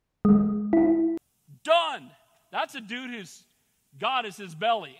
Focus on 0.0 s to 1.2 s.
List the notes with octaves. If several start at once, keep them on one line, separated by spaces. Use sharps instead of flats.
G#3
E4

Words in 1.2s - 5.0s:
Done. That's a dude whose God is his belly.